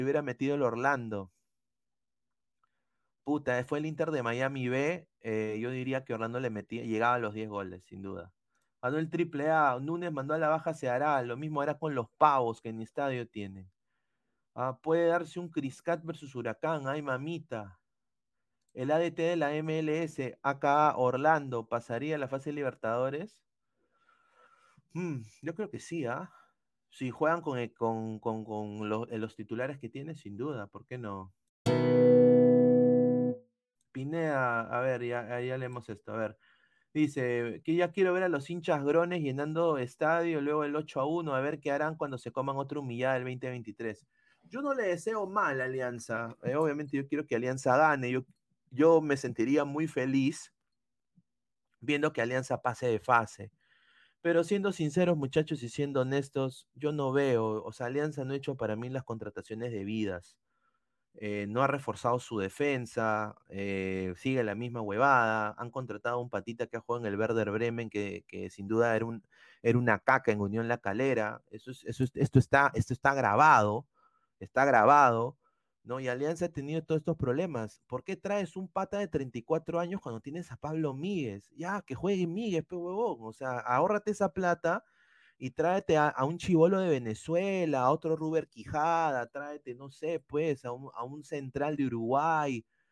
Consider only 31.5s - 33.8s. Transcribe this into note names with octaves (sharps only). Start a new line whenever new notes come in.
B2 D#3 E3 B3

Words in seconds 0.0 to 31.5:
hubiera metido el Orlando? Puta, fue el Inter de Miami B. Eh, yo diría que Orlando le metía, llegaba a los 10 goles, sin duda. Ganó el triple A. Núñez mandó a la baja se hará. Lo mismo era con los pavos que en estadio tienen. Ah, puede darse un Criscat versus Huracán. Ay, mamita. El ADT de la MLS, acá Orlando, ¿pasaría a la fase de Libertadores? Mm, yo creo que sí, ¿ah? Si juegan con, con, los, titulares que tiene, sin duda, ¿por qué no?